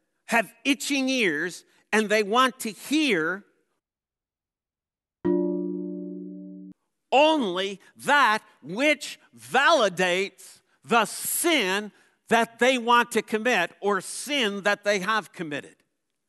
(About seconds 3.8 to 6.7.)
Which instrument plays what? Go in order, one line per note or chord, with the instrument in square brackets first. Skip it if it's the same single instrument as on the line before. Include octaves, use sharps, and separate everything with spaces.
[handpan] F#3 D4 [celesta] F4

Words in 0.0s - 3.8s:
have itching ears and they want to hear